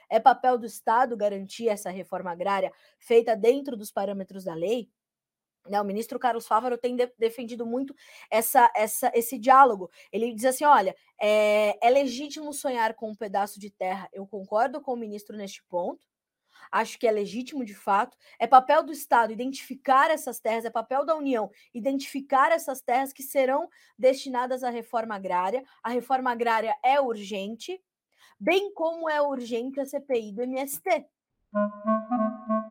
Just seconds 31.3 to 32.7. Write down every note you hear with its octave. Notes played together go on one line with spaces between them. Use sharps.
G#3
A3
B3
A3
A3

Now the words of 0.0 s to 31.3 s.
É papel do Estado garantir essa reforma agrária feita dentro dos parâmetros da lei. Né, o ministro Carlos Fávaro tem de defendido muito essa, essa, esse diálogo. Ele diz assim: olha, é, é legítimo sonhar com um pedaço de terra. Eu concordo com o ministro neste ponto. Acho que é legítimo de fato. É papel do Estado identificar essas terras, é papel da União identificar essas terras que serão destinadas à reforma agrária. A reforma agrária é urgente, bem como é urgente a CPI do MST,